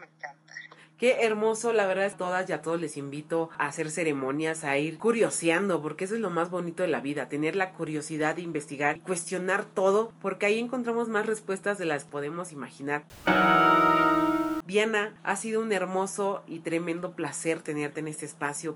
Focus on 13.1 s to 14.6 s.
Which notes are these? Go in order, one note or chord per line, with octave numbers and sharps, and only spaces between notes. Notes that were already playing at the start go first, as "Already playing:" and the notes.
E3 F#3 D#4 E4 F#4 A#4 F#5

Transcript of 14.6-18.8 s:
Diana, ha sido un hermoso y tremendo placer tenerte en este espacio.